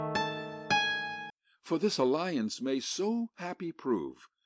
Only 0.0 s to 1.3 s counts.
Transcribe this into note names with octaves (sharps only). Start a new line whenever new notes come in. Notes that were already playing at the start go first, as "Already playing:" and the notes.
Already playing: D#3 A3
A5
G#5